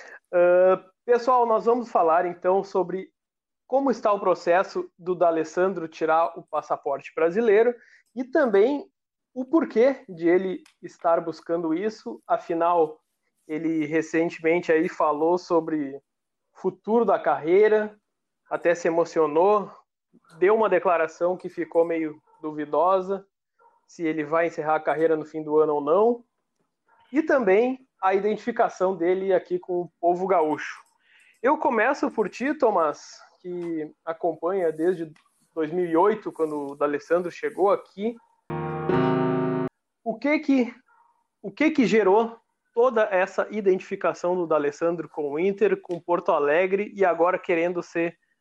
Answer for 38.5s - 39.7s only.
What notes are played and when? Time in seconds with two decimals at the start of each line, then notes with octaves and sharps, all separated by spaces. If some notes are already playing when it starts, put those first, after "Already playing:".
Already playing: F2 D#3 A#3 F4
38.89 C3 D#3 F#3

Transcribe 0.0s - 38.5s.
Uh, pessoal, nós vamos falar então sobre como está o processo do D'Alessandro tirar o passaporte brasileiro e também o porquê de ele estar buscando isso. Afinal, ele recentemente aí falou sobre futuro da carreira, até se emocionou, deu uma declaração que ficou meio duvidosa se ele vai encerrar a carreira no fim do ano ou não. E também a identificação dele aqui com o povo gaúcho. Eu começo por ti, Tomás, que acompanha desde 2008, quando o D'Alessandro chegou aqui.